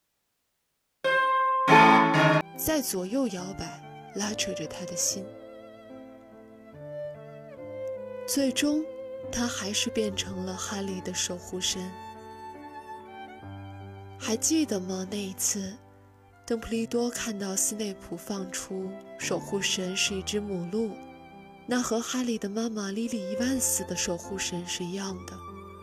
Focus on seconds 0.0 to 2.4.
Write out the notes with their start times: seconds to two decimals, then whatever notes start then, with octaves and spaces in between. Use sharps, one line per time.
1.04 C5
1.68 A2 E3 A3 C#4 E4 A4
2.14 D3 G#3